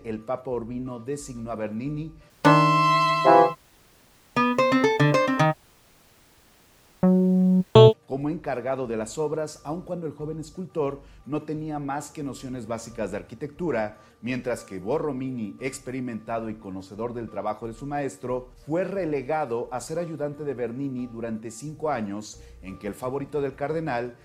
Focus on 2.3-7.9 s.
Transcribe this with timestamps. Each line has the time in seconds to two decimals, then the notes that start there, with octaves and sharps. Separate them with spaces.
2.45 D#3 D4 E5 C6
3.25 C3 E3 F3
4.36 B3
4.58 C5
4.72 C4
4.84 A4
5.00 D3
5.14 C5
5.27 C4
5.39 D#3
7.03 F#3
7.75 B2 A3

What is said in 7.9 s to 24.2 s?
como encargado de las obras, aun cuando el joven escultor no tenía más que nociones básicas de arquitectura, mientras que Borromini, experimentado y conocedor del trabajo de su maestro, fue relegado a ser ayudante de Bernini durante cinco años, en que el favorito del cardenal